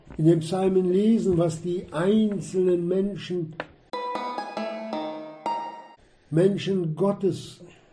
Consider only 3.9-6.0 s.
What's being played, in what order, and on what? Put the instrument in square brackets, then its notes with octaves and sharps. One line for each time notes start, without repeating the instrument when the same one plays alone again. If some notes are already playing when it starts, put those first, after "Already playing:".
[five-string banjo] B4
B3
G#5
A3
D#3
A#5